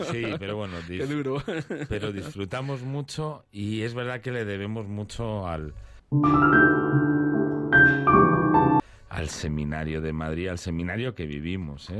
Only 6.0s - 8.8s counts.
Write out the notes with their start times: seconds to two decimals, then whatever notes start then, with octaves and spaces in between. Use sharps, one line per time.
6.12 D3
6.24 D6
6.34 E6
6.42 F6
6.52 A3 E4 G4 G6
6.92 D3
7.33 A3 E4 G4
7.73 C#3 G6
8.07 D6
8.13 E3 G3 C#6
8.33 C#6
8.54 C#3 A5